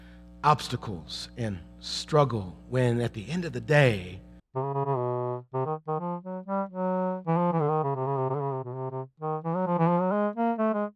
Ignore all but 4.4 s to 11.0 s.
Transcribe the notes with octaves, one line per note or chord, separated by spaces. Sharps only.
C3
C#3
C#3
C#3
B2
C3
D#3
D#3
F3
F#3
G3
F#3
E3
F3
E3
D3
D#3
C#3
C3
C#3
C3
C3
D3
C#3
C3
B2
C3
C3
D#3
E3
F#3
F3
E3
F3
F#3
G#3
A#3
A3
G#3